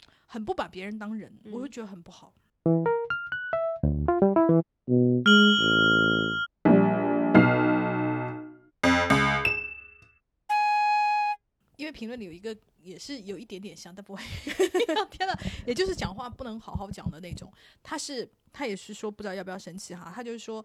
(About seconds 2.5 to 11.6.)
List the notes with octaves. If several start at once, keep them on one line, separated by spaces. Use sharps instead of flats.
E3
A#4
F6
F#6
E5
D2
F4
G3
E4
E3
B2
G#3 F6 F#7
A1
A#1 G3
B1 F6 C7
F2
C#2
E7
G#5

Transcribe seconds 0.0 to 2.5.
很不把别人当人，嗯我就觉得很不好。